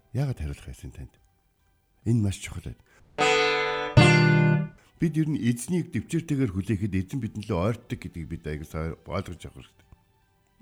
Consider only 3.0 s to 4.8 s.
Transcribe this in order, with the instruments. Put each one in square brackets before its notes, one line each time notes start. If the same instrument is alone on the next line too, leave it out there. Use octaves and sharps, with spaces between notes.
[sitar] D3 B3
[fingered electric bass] B2 D#3 G3 [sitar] D4 F4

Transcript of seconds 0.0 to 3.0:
Яагаад хариулах байсан танд? Энэ маш чухал байд.